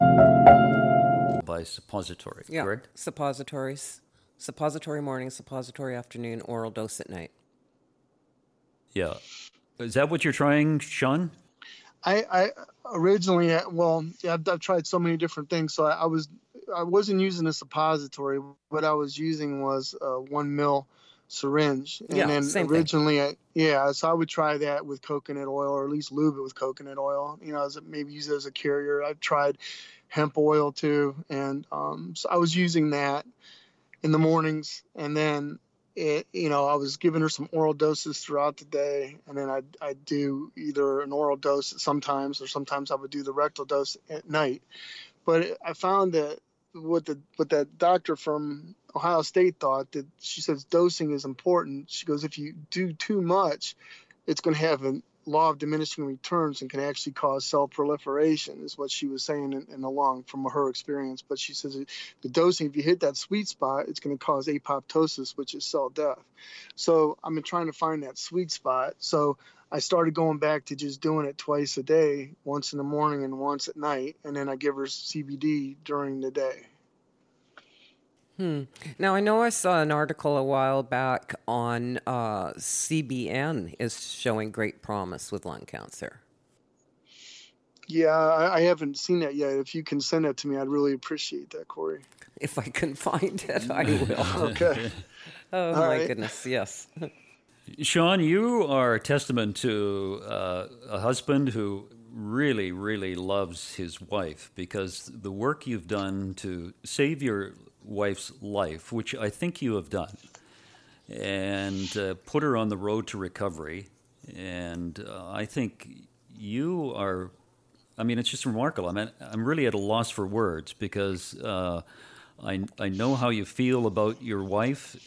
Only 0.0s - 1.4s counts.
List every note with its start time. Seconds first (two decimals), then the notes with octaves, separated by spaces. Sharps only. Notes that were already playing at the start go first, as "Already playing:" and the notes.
Already playing: D2 C3 F3 F5
0.18 E5
0.47 F5